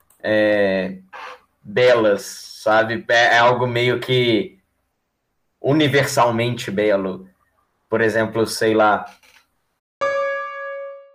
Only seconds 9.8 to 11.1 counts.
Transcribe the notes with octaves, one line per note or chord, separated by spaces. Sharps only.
C#5 D6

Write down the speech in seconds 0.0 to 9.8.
é, belas, sabe? É, é algo meio que universalmente belo. Por exemplo, sei lá,